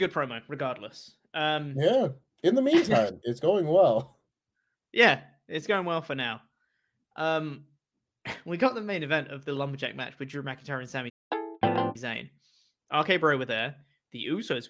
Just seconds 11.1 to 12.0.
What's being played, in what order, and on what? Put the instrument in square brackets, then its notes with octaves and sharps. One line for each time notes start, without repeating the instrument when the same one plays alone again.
[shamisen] E4 G#4 A4
[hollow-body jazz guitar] A2 F3 B3 [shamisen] A3 D5 G5
[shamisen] G3 C4 D4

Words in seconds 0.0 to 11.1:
a good promo, regardless. Um, Yeah. In the meantime, it's going well. Yeah, it's going well for now. Um, we got the main event of the lumberjack match with Drew McIntyre and Sami